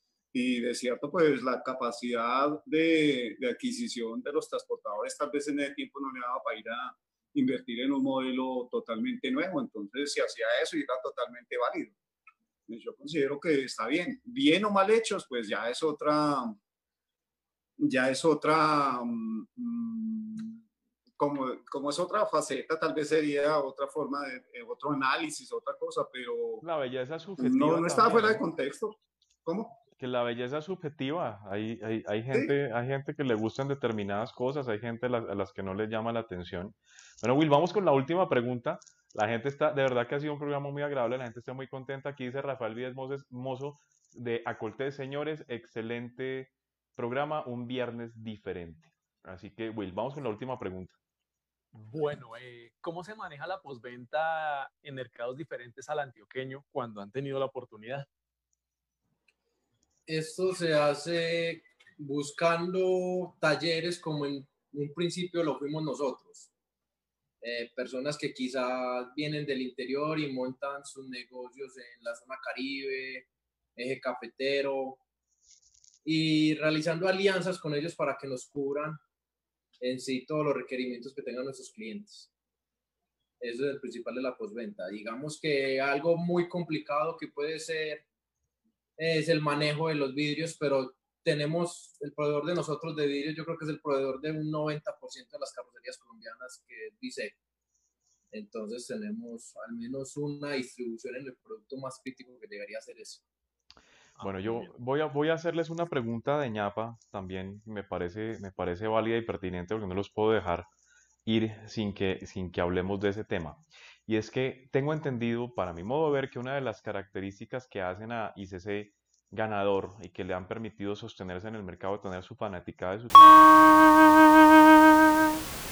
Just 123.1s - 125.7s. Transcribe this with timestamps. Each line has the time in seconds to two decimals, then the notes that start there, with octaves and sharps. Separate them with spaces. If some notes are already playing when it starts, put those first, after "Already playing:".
123.15 D#4 C#6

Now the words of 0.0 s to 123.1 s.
Y de cierto, pues la capacidad de, de adquisición de los transportadores tal vez en ese tiempo no le daba para ir a invertir en un modelo totalmente nuevo. Entonces se hacía eso y era totalmente válido yo considero que está bien. Bien o mal hechos, pues ya es otra, ya es otra, mm, mm, como, como es otra faceta, tal vez sería otra forma de, eh, otro análisis, otra cosa, pero La belleza es subjetiva. no, no estaba también, fuera de contexto. ¿Cómo? Que la belleza es subjetiva. Hay, hay, hay gente, hay gente que le gustan determinadas cosas, hay gente a las, a las que no les llama la atención. Bueno, Will, vamos con la última pregunta. La gente está, de verdad que ha sido un programa muy agradable, la gente está muy contenta. Aquí dice Rafael Víez Moses- Mozo de Acoltés, señores, excelente programa, un viernes diferente. Así que, Will, vamos con la última pregunta. Bueno, eh, ¿cómo se maneja la posventa en mercados diferentes al antioqueño cuando han tenido la oportunidad? Esto se hace buscando talleres como en un principio lo fuimos nosotros. Eh, personas que quizás vienen del interior y montan sus negocios en la zona caribe, eje cafetero, y realizando alianzas con ellos para que nos cubran en sí todos los requerimientos que tengan nuestros clientes. Eso es el principal de la postventa. Digamos que algo muy complicado que puede ser es el manejo de los vidrios, pero tenemos el proveedor de nosotros de vidrios, yo creo que es el proveedor de un 90% de las carrocerías colombianas, que es Vice. Entonces tenemos al menos una distribución en el producto más crítico que llegaría a ser eso. Bueno, Ah, yo muy bien. voy a, voy a hacerles una pregunta de ñapa también, me parece, me parece válida y pertinente porque no los puedo dejar ir sin que, sin que hablemos de ese tema. Y es que tengo entendido, para mi modo de ver, que una de las características que hacen a ICC ganador y que le han permitido sostenerse en el mercado, tener su fanaticada y su